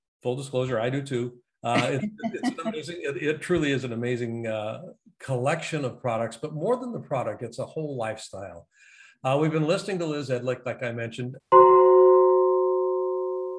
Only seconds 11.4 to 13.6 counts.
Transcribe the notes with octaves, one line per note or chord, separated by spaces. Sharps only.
F#4 C5 A#5 C6